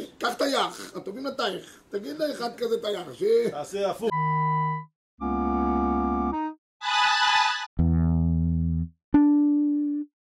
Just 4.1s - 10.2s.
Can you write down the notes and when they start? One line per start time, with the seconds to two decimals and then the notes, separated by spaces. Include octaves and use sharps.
4.11 D#3 B5
5.20 C#2 A#3 B3 C#4 D6
6.32 D#4
6.80 G#5 A5 B5 D#6 F#6 A6
7.79 E2
9.14 D4